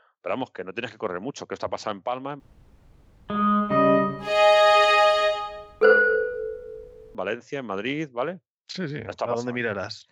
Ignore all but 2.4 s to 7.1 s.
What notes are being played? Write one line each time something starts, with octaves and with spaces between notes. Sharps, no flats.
G#3
C#3 G3 D#5
G#4 D#5
A4 B4 C5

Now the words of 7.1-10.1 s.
Valencia, en Madrid, ¿vale? Sí, sí, ¿a dónde mirarás?